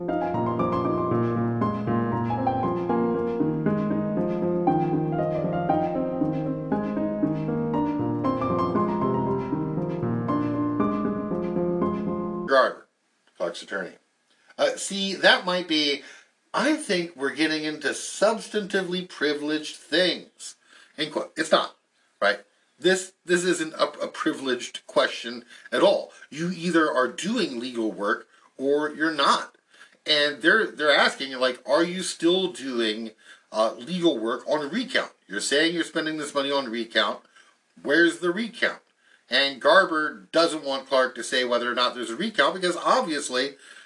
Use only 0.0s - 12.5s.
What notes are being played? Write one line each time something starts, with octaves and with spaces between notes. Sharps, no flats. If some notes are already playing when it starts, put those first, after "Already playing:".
Already playing: F3
D#4 F5
G#5
A#2 A#5
C6
F3 D6
C6
D#4 D6
D6
A#2
A#2
G#3 C6
A#2
A#2 A#5
G#5
C4
G5
F3 C6
A#3 G#5
A#3
D#3
G#3
D#4
F3
F3
D#3 G5
D#3
F5
F3 D#5
D5
F3
F5
D#4 G5
C4
D#3
C4
G#3 G#5
D#4
D#3
A#3
D4 A#5
A#2
C4 C6
D6
F3
C6
G#3 C6
A#5
C3 C6
A#5
G3
D#3
F3
A#2
D4 C6
D4
G#3 D6
G#3
F3
F3
G#3 C6
F3